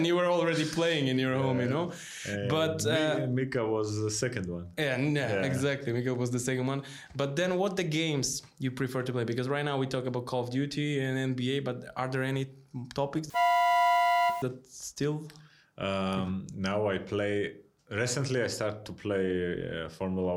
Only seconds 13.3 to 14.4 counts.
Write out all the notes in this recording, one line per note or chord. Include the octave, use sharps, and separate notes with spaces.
F5 B5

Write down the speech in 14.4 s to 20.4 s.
that still? Um, now I play. Recently, I started to play uh, Formula